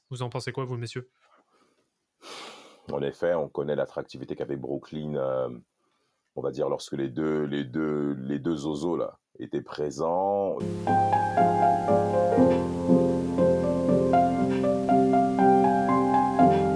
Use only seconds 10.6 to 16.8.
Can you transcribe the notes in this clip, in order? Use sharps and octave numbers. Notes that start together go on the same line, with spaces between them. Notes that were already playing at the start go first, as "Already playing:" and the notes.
Already playing: G#2 F3 G#3
G#2 F3 G#3 G5
G#5
G#2 F3 G#3 F5
F5
G#2 F3 G#3 D5
C5
A#4
F2 C3 F3 G#3 C5
F2 C3 F3 G#3
F2 C3 F3 G#3 C5
D5
F2 C3 F3 G#3 D5
F5
C3 G3
D5
C3 G3 F5
F5
C3 G3 G5
G#5
C3 G3 C6
G#5
F2 D#3 G3 F5